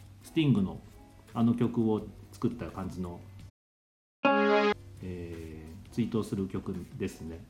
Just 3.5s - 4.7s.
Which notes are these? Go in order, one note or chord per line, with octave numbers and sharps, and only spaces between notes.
G#3 C#4 G#4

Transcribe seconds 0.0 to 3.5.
スティングのあの曲を作った感じの、